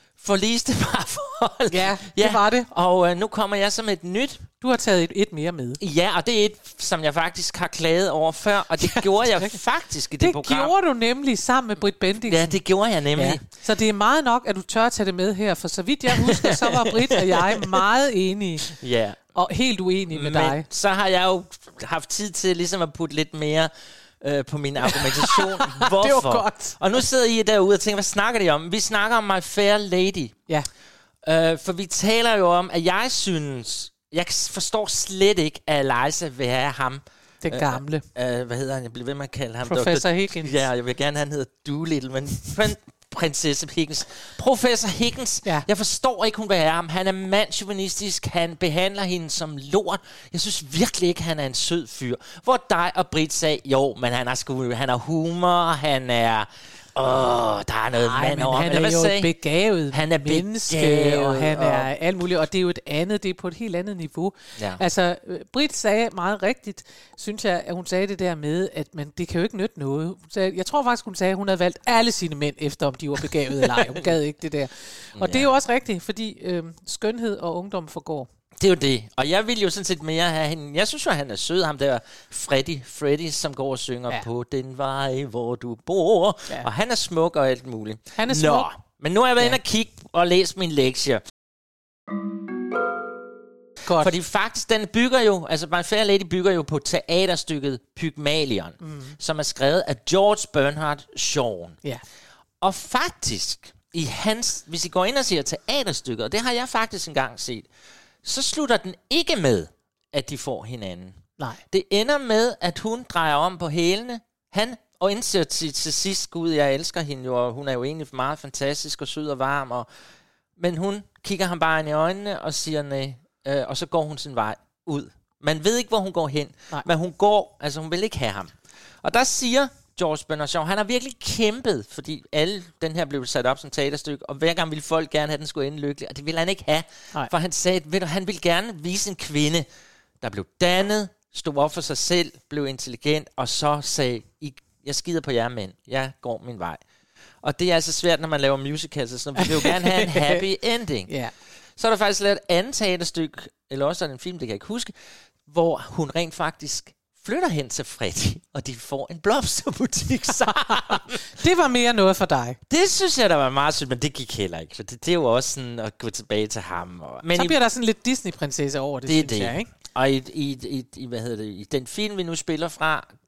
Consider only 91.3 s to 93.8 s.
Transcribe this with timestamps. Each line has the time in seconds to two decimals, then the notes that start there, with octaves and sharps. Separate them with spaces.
92.08 G3 G#3 E4
92.48 B3 F#4
92.72 G#4 A4 B4 F5 B5 C6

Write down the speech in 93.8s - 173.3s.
Godt. Fordi faktisk, den bygger jo, altså My Fair Lady bygger jo på teaterstykket Pygmalion, mm. som er skrevet af George Bernhard Shaw. Ja. Og faktisk, i hans, hvis I går ind og siger teaterstykket, og det har jeg faktisk engang set, så slutter den ikke med, at de får hinanden. Nej. Det ender med, at hun drejer om på hælene. Han og indser til, til sidst, gud, jeg elsker hende jo, og hun er jo egentlig meget fantastisk og sød og varm. Og, men hun kigger ham bare ind i øjnene og siger nej, øh, og så går hun sin vej ud. Man ved ikke, hvor hun går hen, Nej. men hun går, altså hun vil ikke have ham. Og der siger George Bernard Shaw, han har virkelig kæmpet, fordi alle, den her blev sat op som teaterstykke, og hver gang ville folk gerne have, at den skulle ende lykkelig, og det ville han ikke have. Nej. For han sagde, ved du, han ville gerne vise en kvinde, der blev dannet, stod op for sig selv, blev intelligent, og så sagde, I, jeg skider på jer mænd, jeg går min vej. Og det er altså svært, når man laver musicals, noget. Vi vil jo gerne have en happy ending. Ja. Så er der faktisk lavet et andet teaterstykke, eller også er det en film, det kan jeg ikke huske, hvor hun rent faktisk flytter hen til Freddy, og de får en blomsterbutik sammen. Det var mere noget for dig. det synes jeg, der var meget sødt, men det gik heller ikke. For det, det er jo også sådan at gå tilbage til ham. Og, men Så i- bliver der sådan lidt Disney-prinsesse over det, det synes det. jeg, ikke? Og i, i, i, i, hvad hedder det, i den film, vi nu spiller fra,